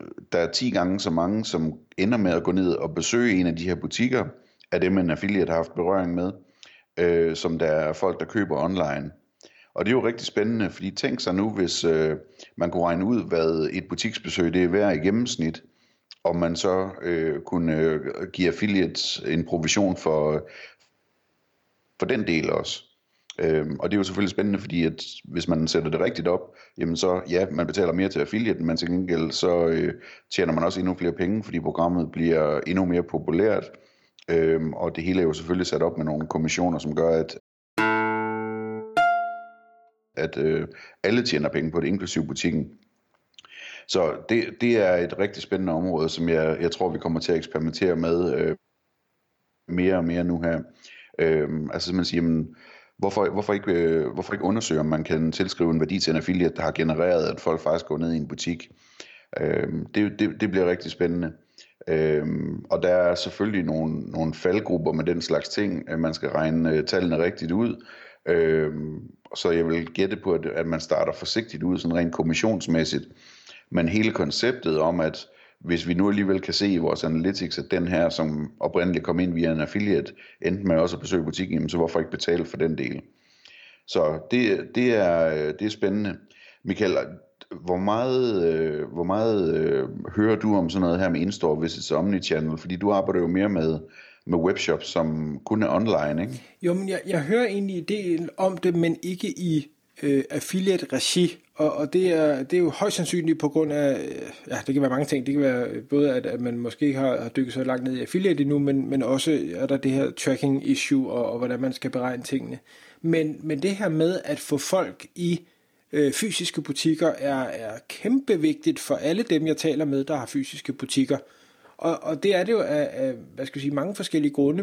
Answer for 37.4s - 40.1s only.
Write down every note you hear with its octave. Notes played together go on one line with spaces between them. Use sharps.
A2
F5